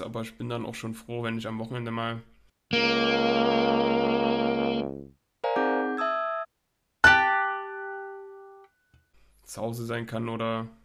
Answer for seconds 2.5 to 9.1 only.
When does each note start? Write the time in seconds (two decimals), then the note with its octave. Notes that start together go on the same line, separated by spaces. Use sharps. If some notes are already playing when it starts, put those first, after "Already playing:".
2.73 C#2 A#3
5.44 A#4 C5 D5 F5 G#5 A#5
5.56 C4 D#4 G#4 F#5 D6 G6
5.97 E5 A5 D#6 E6 G#6
7.04 G4 A5 F#6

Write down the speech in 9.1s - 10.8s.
zu Hause sein kann oder